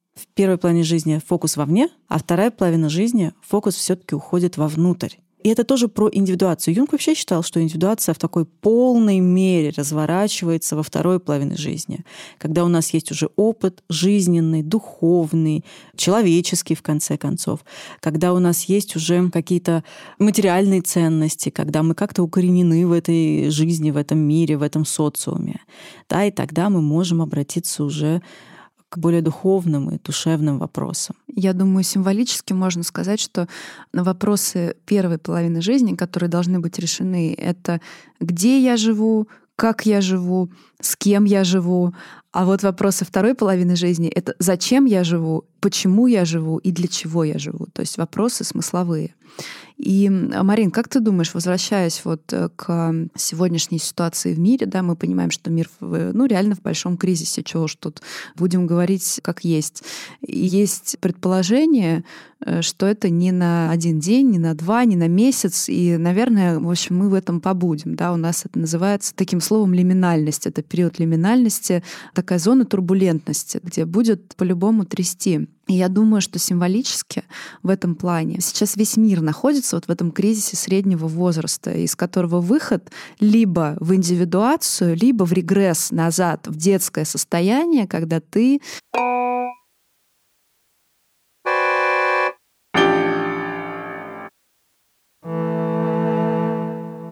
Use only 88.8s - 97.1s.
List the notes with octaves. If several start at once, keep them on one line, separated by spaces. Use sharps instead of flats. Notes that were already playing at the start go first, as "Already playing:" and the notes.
B3 C5 F#5 A#5 B5 D7 D#7
F#4 B4 C5 D5 G5 G#5
A1 F3 D4 G4 G7
E3 A3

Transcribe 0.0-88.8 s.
В первой половине жизни фокус вовне, а вторая половина жизни фокус все-таки уходит вовнутрь. И это тоже про индивидуацию. Юнг вообще считал, что индивидуация в такой полной мере разворачивается во второй половине жизни, когда у нас есть уже опыт жизненный, духовный, человеческий, в конце концов, когда у нас есть уже какие-то материальные ценности, когда мы как-то укоренены в этой жизни, в этом мире, в этом социуме. Да, и тогда мы можем обратиться уже к более духовным и душевным вопросам. Я думаю, символически можно сказать, что на вопросы первой половины жизни, которые должны быть решены, это где я живу, как я живу, с кем я живу. А вот вопросы второй половины жизни— это зачем я живу, почему я живу и для чего я живу. То есть вопросы смысловые. И, Марин, как ты думаешь, возвращаясь вот э, к сегодняшней ситуации в мире, да, мы понимаем, что мир, ну, реально в большом кризисе, чего уж тут будем говорить как есть. Есть предположение, э, что это не на один день, не на два, не на месяц, и, наверное, в общем, мы в этом побудем, да, у нас это называется таким словом лиминальность, это период лиминальности, такая зона турбулентности, где будет по-любому трясти. И я думаю, что символически в этом плане сейчас весь мир находится вот в этом кризисе среднего возраста, из которого выход либо в индивидуацию, либо в регресс назад, в детское состояние, когда ты,